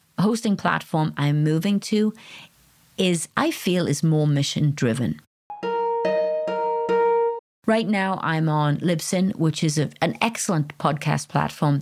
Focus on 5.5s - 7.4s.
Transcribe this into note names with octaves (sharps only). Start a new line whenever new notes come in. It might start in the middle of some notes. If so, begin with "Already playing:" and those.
Already playing: G#5
A#4
D#5
A#4
A#4